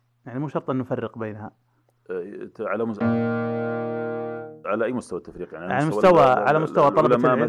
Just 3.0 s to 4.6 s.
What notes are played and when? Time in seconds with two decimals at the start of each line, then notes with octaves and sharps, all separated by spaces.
3.01 A#2 D#3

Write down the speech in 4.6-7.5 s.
على أي مستوى التفريق يعني على مستوى مستوى- على مستوى العلماء العلم.